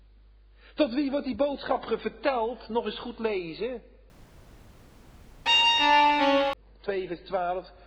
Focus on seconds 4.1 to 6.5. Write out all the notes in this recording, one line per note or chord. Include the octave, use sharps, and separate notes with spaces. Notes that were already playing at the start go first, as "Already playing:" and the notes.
A#5
D4
C#4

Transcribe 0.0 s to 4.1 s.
Tot wie wordt die boodschap verteld? Nog eens goed lezen.